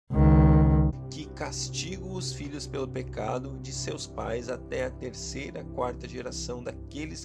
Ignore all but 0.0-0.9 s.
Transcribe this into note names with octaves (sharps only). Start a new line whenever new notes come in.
C#2 D#3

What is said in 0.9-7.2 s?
que castigo os filhos pelo pecado de seus pais até a terceira, quarta geração daqueles